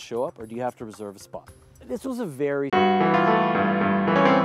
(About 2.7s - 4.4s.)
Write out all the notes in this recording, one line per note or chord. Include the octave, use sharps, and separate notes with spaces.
G2 F#4
E3
F4
A3
G2
G2
E3
C#4
C4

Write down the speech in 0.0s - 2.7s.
show up, or do you have to reserve a spot? This was a very